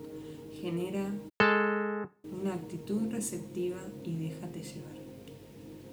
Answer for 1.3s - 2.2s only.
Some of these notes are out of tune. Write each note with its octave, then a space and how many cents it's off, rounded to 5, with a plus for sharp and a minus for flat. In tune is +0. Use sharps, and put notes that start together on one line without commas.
G#3 +0 A4 +0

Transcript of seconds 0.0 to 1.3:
Genera